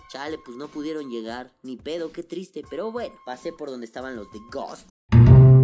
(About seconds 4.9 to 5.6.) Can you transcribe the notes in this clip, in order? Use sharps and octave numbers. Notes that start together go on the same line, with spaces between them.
A#2
C3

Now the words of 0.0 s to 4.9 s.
Chale, pues no pudieron llegar. Ni pedo, qué triste. Pero bueno, pasé por donde estaban los de Ghost.